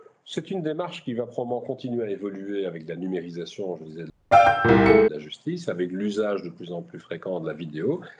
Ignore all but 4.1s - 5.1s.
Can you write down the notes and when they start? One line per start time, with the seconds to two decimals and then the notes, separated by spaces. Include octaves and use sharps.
4.31 D5 F5 G5 E6
4.47 G6
4.64 C2 A#2
4.86 G#3 A3 C#7